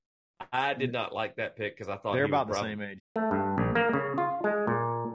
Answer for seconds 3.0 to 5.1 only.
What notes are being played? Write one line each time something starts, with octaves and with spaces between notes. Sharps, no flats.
A3
G2
A#1
A#3
C#3
F4
G#3
A#2